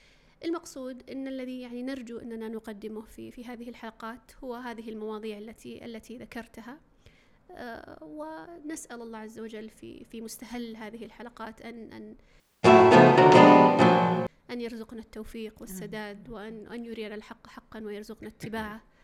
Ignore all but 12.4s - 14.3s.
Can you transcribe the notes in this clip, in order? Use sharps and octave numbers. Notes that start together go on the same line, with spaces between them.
F#2 A2 F#4 G4 E5
C#3 E3 F3 A3 B3 D#4
D#2 D3 F#4 A#5
F3 G3 G#3 B3 D4
A#2 F3 F#3